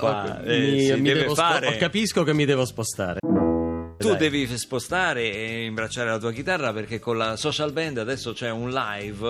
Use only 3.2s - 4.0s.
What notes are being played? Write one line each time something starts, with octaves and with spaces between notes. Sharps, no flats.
E3
G2
E2